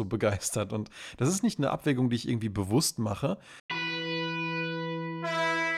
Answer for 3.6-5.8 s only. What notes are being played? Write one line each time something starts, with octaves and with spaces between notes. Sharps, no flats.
E3 B4
E4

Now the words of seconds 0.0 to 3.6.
so begeistert. Und das ist nicht eine Abwägung, die ich irgendwie bewusst mache,